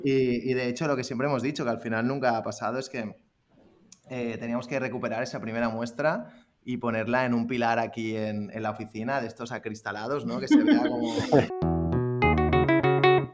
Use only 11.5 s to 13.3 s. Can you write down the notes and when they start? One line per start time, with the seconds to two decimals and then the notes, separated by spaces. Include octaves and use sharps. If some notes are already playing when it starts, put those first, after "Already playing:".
Already playing: F#4
11.62 E2
11.92 B2
12.22 D#2 G#4
12.38 F#4
12.53 C#3 F#4
12.69 E4
12.83 C#3 F#4
13.04 F#4